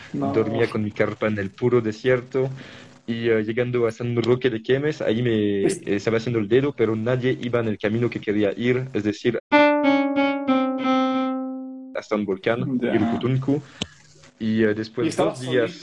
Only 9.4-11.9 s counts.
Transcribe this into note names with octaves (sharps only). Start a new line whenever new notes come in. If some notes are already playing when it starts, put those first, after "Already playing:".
D4
C#4
C#4
C4
C4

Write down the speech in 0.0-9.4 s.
Dormía con mi carpa en el puro desierto y uh, llegando a San Roque de Quemes, ahí me este. estaba haciendo el dedo, pero nadie iba en el camino que quería ir, es decir,